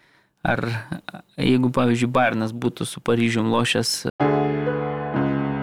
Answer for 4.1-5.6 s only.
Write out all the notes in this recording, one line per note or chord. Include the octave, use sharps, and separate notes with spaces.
D2 D3 A3 G#4
B4
C#2 C#3 G#3